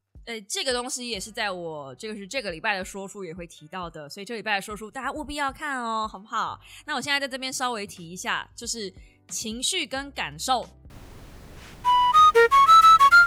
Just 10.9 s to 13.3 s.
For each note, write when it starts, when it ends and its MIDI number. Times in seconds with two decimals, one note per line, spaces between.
11.85 12.11 83
12.13 12.29 87
12.35 12.46 70
12.51 12.67 85
12.67 12.80 88
12.83 12.96 88
13.00 13.07 85
13.12 13.21 89